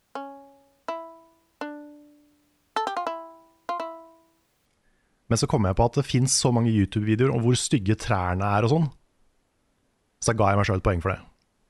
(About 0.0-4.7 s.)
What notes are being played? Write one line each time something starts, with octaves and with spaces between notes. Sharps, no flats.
C#4
E4
D4
A4
G4
F4
E4
F4
E4